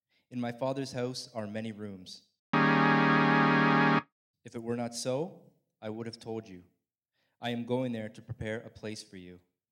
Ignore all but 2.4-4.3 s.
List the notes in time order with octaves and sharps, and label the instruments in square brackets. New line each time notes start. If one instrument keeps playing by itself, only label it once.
[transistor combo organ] D#3 G3 A#3 C#4 G#4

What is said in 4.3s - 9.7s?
If it were not so, I would have told you. I am going there to prepare a place for you.